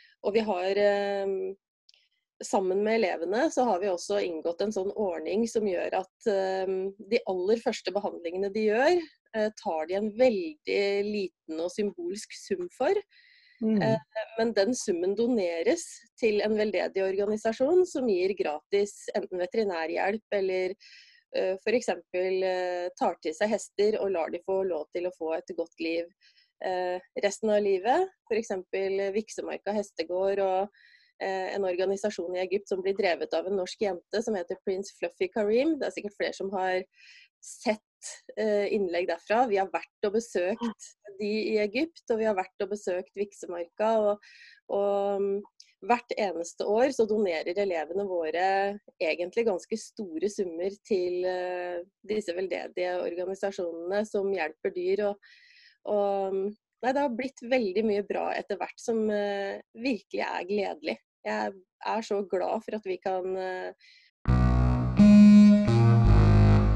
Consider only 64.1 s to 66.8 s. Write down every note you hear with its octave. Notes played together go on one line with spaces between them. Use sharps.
B1
G#3
A#2
G#1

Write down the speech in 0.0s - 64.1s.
og vi har eh, Sammen med elevene så har vi også inngått en sånn ordning som gjør at eh, de aller første behandlingene de gjør, eh, tar de en veldig liten og symbolsk sum for. Mm. Eh, men den summen doneres til en veldedig organisasjon som gir gratis enten veterinærhjelp eller f.eks. Eh, tar til seg hester og lar de få lov til å få et godt liv eh, resten av livet. F.eks. Viksemarka hestegård og eh, en organisasjon i Egypt som blir drevet av en norsk jente som heter Prince Fluffy Kareem. Det er sikkert flere som har sett eh, innlegg derfra. Vi har vært og besøkt de i Egypt, og vi har vært og besøkt Viksemarka. og, og mm, hvert eneste år så donerer elevene våre egentlig ganske store summer til uh, disse veldedige organisasjonene som hjelper dyr. Og, og, nei, det har blitt veldig mye bra etter hvert som uh, virkelig er gledelig. Jeg er så glad for at vi kan uh,